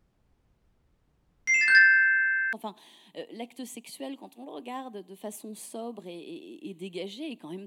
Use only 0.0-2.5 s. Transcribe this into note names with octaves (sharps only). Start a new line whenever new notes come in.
C7
E7
A6
G6
A6